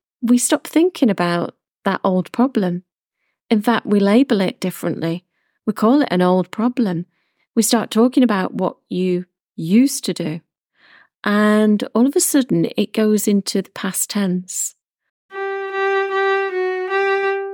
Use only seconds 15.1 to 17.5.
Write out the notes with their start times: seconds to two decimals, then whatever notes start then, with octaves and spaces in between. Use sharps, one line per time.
15.32 G4
15.72 G4
16.11 G4
16.51 F#4
16.90 G4